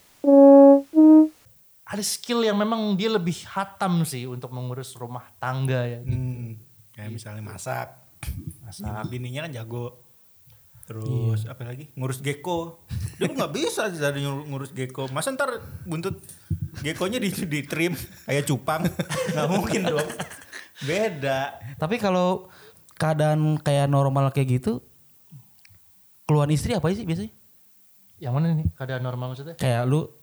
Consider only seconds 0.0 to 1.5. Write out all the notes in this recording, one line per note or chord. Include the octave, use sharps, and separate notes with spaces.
C#4
D#4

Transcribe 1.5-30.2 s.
ada skill yang memang dia lebih hatam sih untuk mengurus rumah tangga ya Hmm, kayak misalnya masak. Masak. Bininya kan jago. Terus apa lagi? Ngurus gecko. Dia nggak bisa dari ngur- ngurus gecko. Masa ntar buntut geckonya di, di trim kayak cupang. nggak mungkin dong. Beda. Tapi kalau keadaan kayak normal kayak gitu, keluhan istri apa sih biasanya? yang mana nih keadaan normal maksudnya Kayak lu